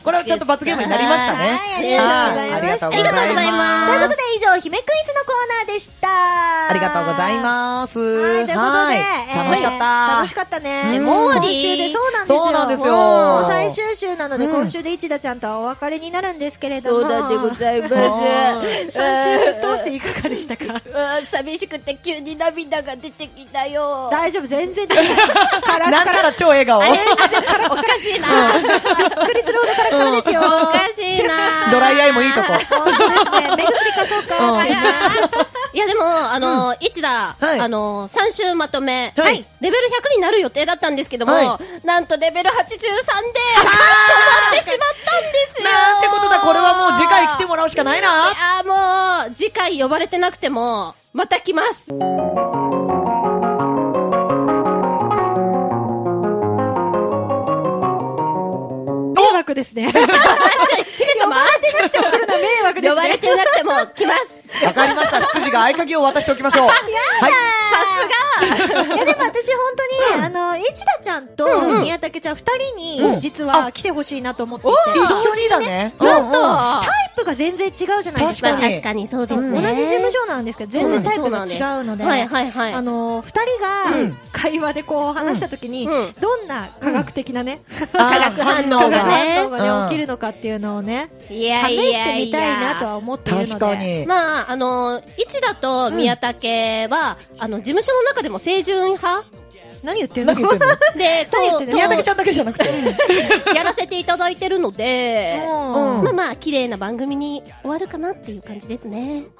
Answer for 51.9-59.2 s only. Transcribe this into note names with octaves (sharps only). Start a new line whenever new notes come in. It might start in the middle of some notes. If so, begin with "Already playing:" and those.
Already playing: C#3
F#3 F#5
F2 D#5
A#3 C#5
C#3 A#4
F#3 C5
F2 F#4
A#3 A#4
F#3 G#4
A#3 G#4
C#3 A#4
D#4 C5
F#3 C5
A#3 C#5
C#3 C5
D#4 G#4
F#3 G#4
C4 A#4
A#2 G#4
G#4
A#2 F#4
F#3
C4
A#2
A#2
F3
G#3
G#2
C4
F3 A#4
G#3 C5
G#2 C#5
C4 C#5
D#3 C#5
F#3 C5
C3 F#4
C3 A#4
D#3 A#4
F#3
C3
C3
C#3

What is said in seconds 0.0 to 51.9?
これはちゃんと罰ゲームになりましたね。はい、ありがとうございました。はいありがとうございますということで、以上、姫クイズのコーナーでした。ありがとうございます。はい、ということで、楽しかった。楽しかったね。うんもう今週で、そうなんですよ。そうなんですよもう最終週なので、うん今週で一田ちゃんとはお別れになるんですけれども。そうだでございます。3週通していかがでしたか？うん寂しくて急に涙が出てきたよ。大丈夫、全然できない。カラッカラ。なんなら超笑顔。おかしいな。びっくりするほどカラッカラですよ。おかしいな。ドライアイもいいとこ。本当ですね。目薬貸そうか。うんいやでも、あの、一打、はい。あの、3週まとめ、はい。レベル100になる予定だったんですけども、はなんとレベル83で、 止まっ てしまったんですよ。なんてことだ、これはもう次回来てもらうしかないな。あーもう、次回呼ばれてなくても、また来ます。